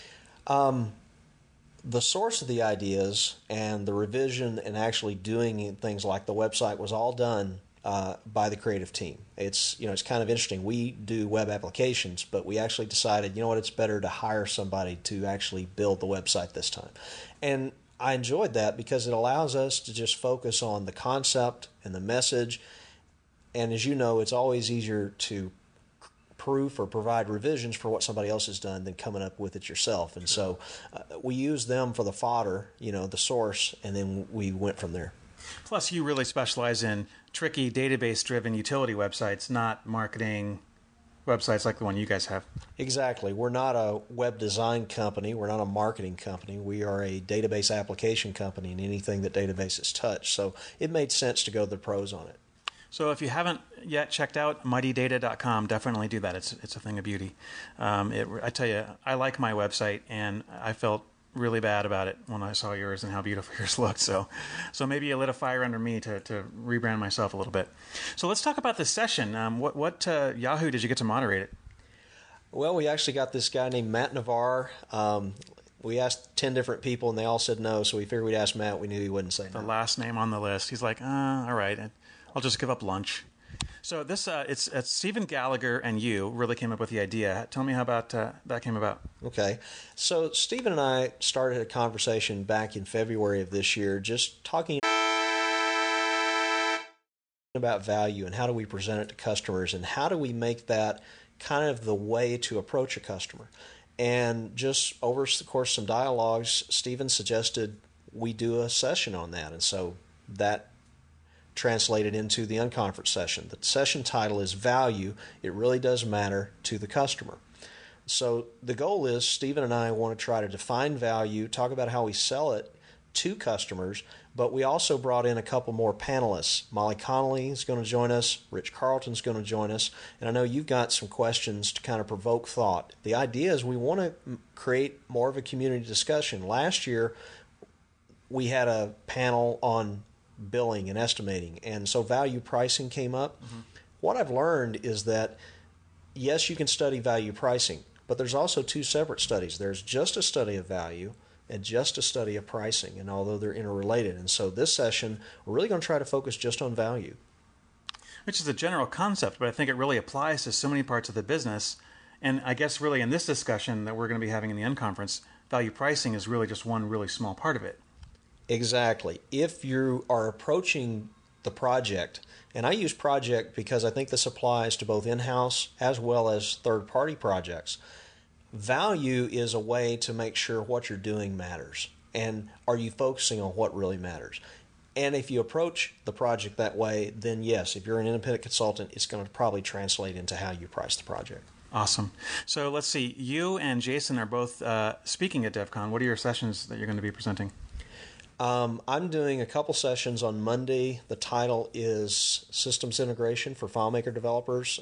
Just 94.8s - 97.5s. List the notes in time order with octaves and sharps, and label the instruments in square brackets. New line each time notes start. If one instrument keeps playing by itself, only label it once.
[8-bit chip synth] E4 A4 G5